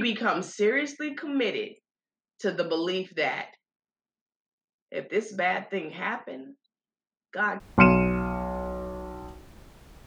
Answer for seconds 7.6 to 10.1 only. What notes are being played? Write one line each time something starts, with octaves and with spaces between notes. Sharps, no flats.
B1 C6 F6 C#7 D#7 E7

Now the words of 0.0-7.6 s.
become seriously committed to the belief that if this bad thing happened, God